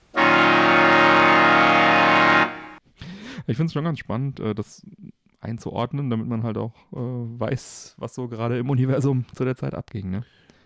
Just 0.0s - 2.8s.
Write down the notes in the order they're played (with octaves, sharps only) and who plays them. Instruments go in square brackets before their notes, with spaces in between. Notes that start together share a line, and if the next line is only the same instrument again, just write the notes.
[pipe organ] A#2 D#3 F#3 C#4 D#4 F4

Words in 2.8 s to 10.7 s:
Ich finde es schon ganz spannend, äh, das einzuordnen, damit man halt auch äh, weiß, was so gerade im Universum zu der Zeit abging. Ne?